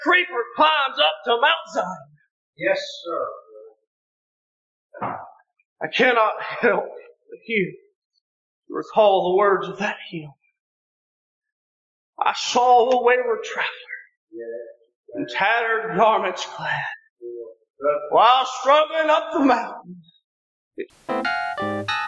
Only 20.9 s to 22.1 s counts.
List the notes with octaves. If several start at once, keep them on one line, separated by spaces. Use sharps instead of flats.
A3 B3 C4 E4
F5 F#5 G#5 F6 F#6 A#6
G#2 G4 D5
G#5 A5 D#6 E6 F#6 A#6